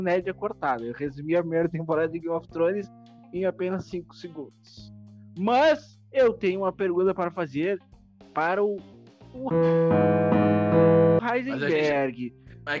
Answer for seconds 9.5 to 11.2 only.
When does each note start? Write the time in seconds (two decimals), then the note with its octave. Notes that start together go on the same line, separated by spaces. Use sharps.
9.51 E3
9.91 G#2
10.32 G#2
10.72 E3